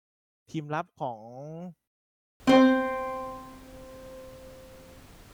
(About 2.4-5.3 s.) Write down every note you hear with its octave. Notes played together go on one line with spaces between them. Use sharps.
C4 C5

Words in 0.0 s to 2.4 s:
ทีมรับของ